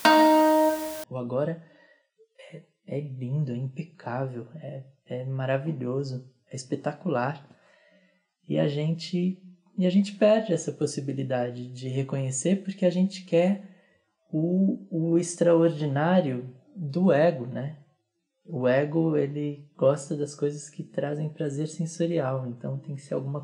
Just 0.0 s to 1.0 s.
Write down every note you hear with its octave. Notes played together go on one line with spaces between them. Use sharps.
D#4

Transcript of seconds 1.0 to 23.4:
O agora é, é lindo, é impecável, é, é maravilhoso, é espetacular. E a gente e a gente perde essa possibilidade de reconhecer porque a gente quer o, o extraordinário do ego, né? O ego, ele gosta das coisas que trazem prazer sensorial, então tem que ser alguma